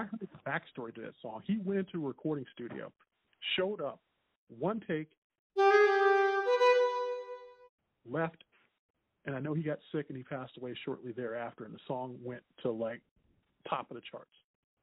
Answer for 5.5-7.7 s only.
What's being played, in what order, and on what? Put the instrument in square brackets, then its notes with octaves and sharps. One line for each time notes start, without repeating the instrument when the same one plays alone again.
[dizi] G4
G#4
G4
B4
B4